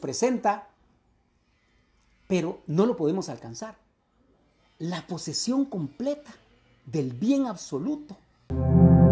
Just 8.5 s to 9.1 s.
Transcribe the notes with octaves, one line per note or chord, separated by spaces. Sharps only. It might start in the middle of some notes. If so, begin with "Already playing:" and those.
Already playing: E2 C3
F3